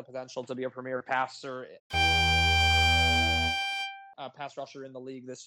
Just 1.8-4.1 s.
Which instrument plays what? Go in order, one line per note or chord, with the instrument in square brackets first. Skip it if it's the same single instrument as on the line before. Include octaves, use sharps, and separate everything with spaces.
[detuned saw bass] E2 [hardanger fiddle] G5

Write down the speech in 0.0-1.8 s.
potential to be a premier passer,